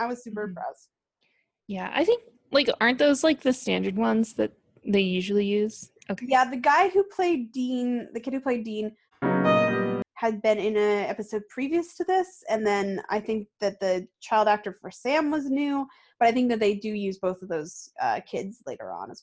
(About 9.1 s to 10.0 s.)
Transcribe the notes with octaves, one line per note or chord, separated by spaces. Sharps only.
C#3 F#3 B3 D#4
A#2 D#5
G3 B3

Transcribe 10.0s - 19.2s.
had been in an episode previous to this, and then I think that the child actor for Sam was new, but I think that they do use both of those uh, kids later on as